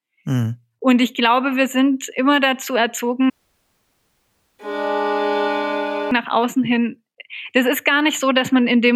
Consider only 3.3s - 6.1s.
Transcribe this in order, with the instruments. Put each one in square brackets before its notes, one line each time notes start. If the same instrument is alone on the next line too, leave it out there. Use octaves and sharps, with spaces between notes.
[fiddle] G#3 D4